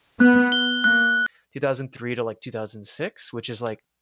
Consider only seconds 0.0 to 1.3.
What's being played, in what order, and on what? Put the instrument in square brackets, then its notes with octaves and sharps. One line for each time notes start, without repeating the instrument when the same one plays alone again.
[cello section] B3 [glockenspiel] F#6
[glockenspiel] G7
[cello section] A#3 [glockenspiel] F#6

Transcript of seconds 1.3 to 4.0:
2003 to like 2006, which is like